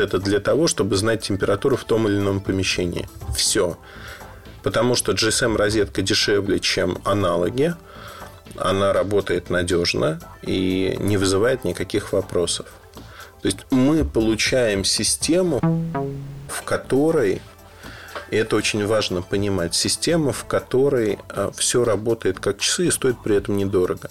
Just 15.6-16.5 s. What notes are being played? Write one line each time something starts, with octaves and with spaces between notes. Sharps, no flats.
E3
C#3